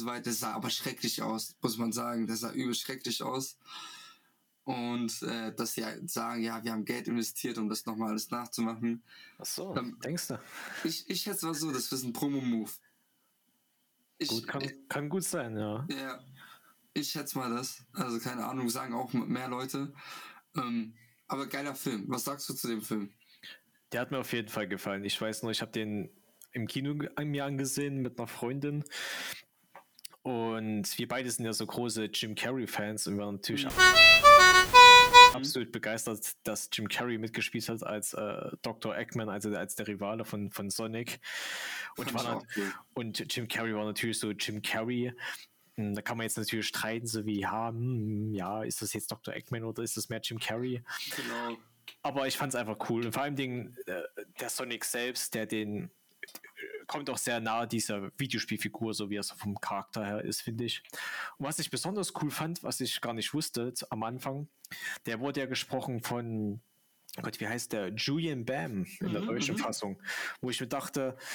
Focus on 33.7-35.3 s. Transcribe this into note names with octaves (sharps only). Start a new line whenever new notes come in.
F#4
E5
D5
F#4
F#4
B4
B4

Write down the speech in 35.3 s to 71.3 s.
absolut begeistert, dass Jim Carrey mitgespielt hat als äh, Dr. Eggman, also als der Rivale von, von Sonic. Und, war cool. und Jim Carrey war natürlich so Jim Carrey. Hm, Da kann man jetzt natürlich streiten, so wie, ja, hm, ja, ist das jetzt Dr. Eggman oder ist das mehr Jim Carrey? Genau. Aber ich fand es einfach cool. Und vor allem den, äh, der Sonic selbst, der den kommt auch sehr nahe dieser Videospielfigur, so wie er so vom Charakter her ist, finde ich. Und was ich besonders cool fand, was ich gar nicht wusste am Anfang, der wurde ja gesprochen von oh Gott, wie heißt der? Julian Bam in der deutschen Fassung, wo ich mir dachte,